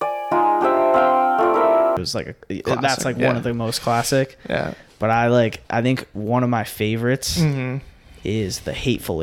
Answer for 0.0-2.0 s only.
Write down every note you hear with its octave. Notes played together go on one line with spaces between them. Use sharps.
D5 G#5
G#3 D#4 F4 G#4
D4 G4 C5 E5
C4 F5 G5
A3 F4 D5
E4 A#4 E5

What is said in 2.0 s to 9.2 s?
was like a, that's like yeah. one of the most classic. yeah. But I like I think one of my favorites hmm is the Hateful